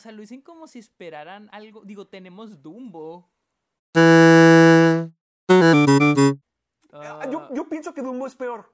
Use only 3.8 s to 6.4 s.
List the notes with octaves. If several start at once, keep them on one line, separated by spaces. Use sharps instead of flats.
E3
F#3
E3
D3
C#3
D3
C#3